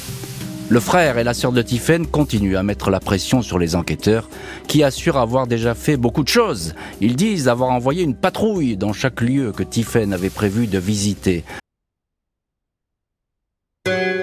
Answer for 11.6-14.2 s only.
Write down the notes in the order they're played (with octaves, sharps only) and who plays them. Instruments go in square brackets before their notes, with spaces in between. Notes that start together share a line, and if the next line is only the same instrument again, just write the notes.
[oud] F#3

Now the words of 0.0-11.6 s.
Le frère et la sœur de Tiphaine continuent à mettre la pression sur les enquêteurs qui assurent avoir déjà fait beaucoup de choses. Ils disent avoir envoyé une patrouille dans chaque lieu que Tiphaine avait prévu de visiter.